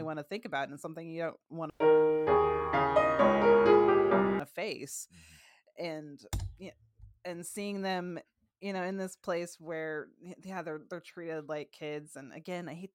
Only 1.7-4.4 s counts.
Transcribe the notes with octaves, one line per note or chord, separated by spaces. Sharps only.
D#3 A#4
D#2 G#4
C#3 F5
D#5
C#2 C#5
A#4
A#2 G#4
G4
C2 G4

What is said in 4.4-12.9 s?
to face and yeah, and seeing them you know in this place where yeah they're they're treated like kids and again i hate